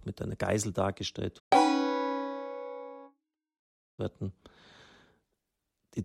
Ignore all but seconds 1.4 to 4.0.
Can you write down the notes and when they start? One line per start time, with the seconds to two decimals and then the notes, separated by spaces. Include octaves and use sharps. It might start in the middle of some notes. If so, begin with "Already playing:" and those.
1.52 C#4 D#4 B4 F#5 G5